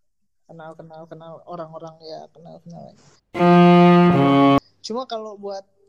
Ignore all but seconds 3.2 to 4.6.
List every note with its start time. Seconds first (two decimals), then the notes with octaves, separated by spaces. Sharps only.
3.37 F3
4.14 C#3